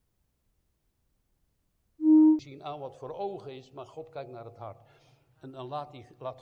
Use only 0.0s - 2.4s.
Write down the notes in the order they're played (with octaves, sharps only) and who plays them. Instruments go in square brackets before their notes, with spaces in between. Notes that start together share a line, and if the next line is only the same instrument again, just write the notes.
[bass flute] D#4